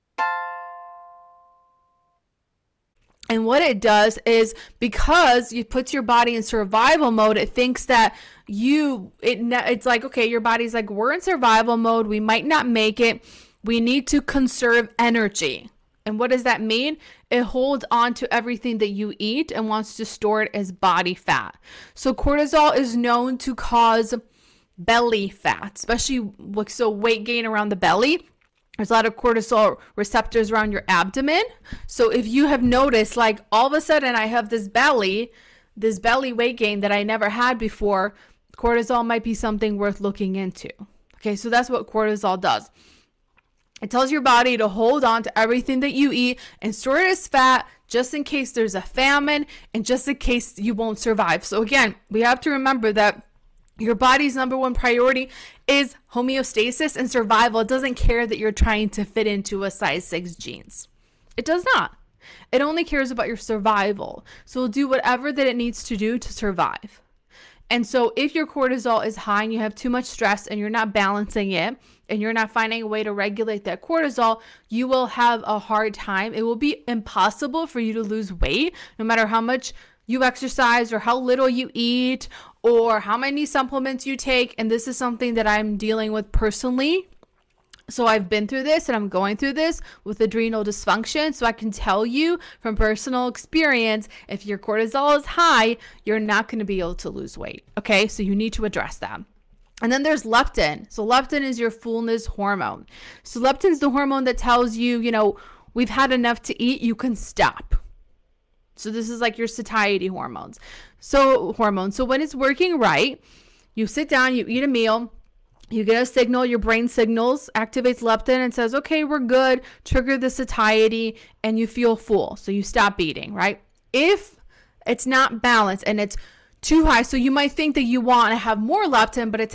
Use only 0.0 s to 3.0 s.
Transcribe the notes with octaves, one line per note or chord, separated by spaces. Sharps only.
C5 F5 A5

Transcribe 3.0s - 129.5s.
And what it does is because it puts your body in survival mode, it thinks that you it it's like okay, your body's like we're in survival mode, we might not make it. We need to conserve energy. And what does that mean? It holds on to everything that you eat and wants to store it as body fat. So cortisol is known to cause belly fat, especially like so weight gain around the belly. There's a lot of cortisol receptors around your abdomen. So if you have noticed, like all of a sudden I have this belly, this belly weight gain that I never had before, cortisol might be something worth looking into. Okay, so that's what cortisol does. It tells your body to hold on to everything that you eat and store it as fat just in case there's a famine and just in case you won't survive. So, again, we have to remember that your body's number one priority is homeostasis and survival. It doesn't care that you're trying to fit into a size 6 jeans. It does not. It only cares about your survival. So it'll do whatever that it needs to do to survive. And so if your cortisol is high and you have too much stress and you're not balancing it and you're not finding a way to regulate that cortisol, you will have a hard time. It will be impossible for you to lose weight no matter how much you exercise or how little you eat or how many supplements you take. And this is something that I'm dealing with personally. So I've been through this and I'm going through this with adrenal dysfunction. So I can tell you from personal experience if your cortisol is high, you're not going to be able to lose weight. Okay. So you need to address that. And then there's leptin. So leptin is your fullness hormone. So leptin is the hormone that tells you, you know, we've had enough to eat, you can stop. So this is like your satiety hormones. So hormones. So when it's working right, you sit down, you eat a meal, you get a signal, your brain signals, activates leptin and says, "Okay, we're good." Trigger the satiety and you feel full. So you stop eating, right? If it's not balanced and it's too high, so you might think that you want to have more leptin, but it's